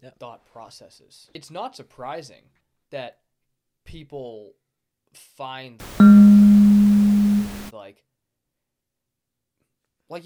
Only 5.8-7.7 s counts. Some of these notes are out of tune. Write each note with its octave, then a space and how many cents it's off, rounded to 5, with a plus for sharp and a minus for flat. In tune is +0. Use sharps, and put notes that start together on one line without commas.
G#3 -20